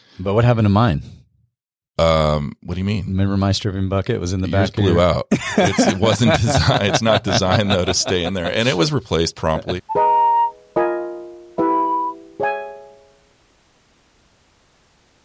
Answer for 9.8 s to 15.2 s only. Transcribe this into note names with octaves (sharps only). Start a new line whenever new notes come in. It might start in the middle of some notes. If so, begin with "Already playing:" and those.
A5
G#4 B4 D#5 A#5
F4 A#4 D#5 G#5 B5
E4 G4 B4 E5 B5
G#4 C#5 E5 G#5